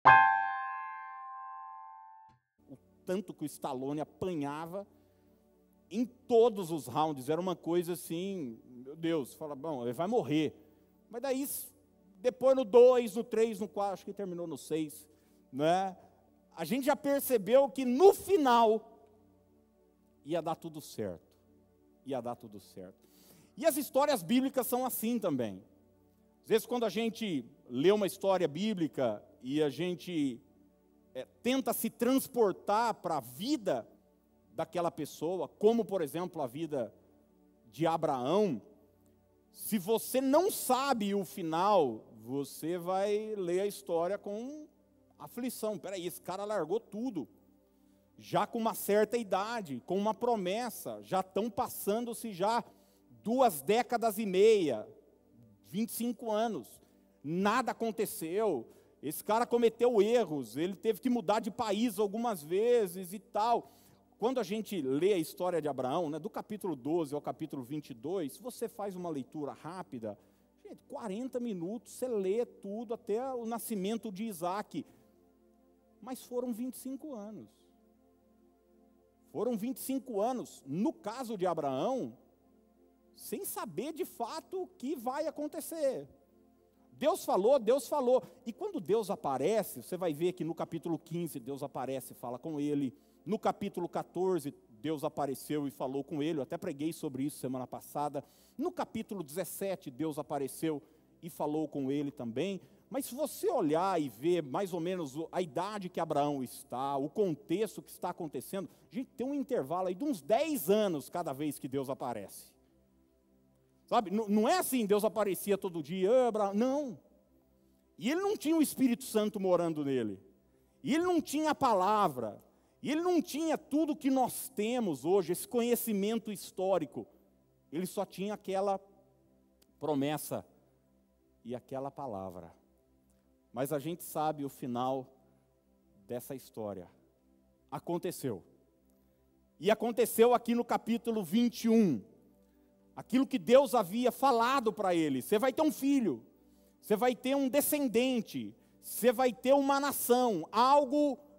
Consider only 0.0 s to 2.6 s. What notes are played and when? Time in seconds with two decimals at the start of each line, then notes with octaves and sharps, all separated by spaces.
0.05 G5 A5 C6 G6 G#6 D#7